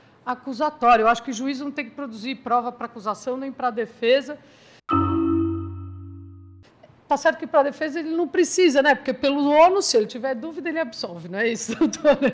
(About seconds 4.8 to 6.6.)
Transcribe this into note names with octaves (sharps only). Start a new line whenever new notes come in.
F#2 C#4 E4 D#6 E6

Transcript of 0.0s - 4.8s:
acusatório. Eu acho que o juiz não tem que produzir prova para acusação nem para defesa,